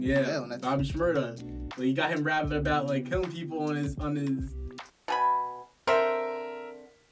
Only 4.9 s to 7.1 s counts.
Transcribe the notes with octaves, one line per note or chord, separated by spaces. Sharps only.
B2 G#5 B5
D3 C4 A#4 C5 E5